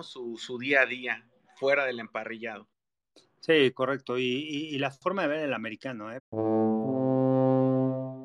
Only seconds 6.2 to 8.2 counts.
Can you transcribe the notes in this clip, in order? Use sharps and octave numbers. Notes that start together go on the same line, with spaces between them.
A2
C3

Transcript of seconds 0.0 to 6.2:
Su, su día a día, fuera del emparrillado. Sí, correcto. Y, y, la forma de ver el americano, ¿eh?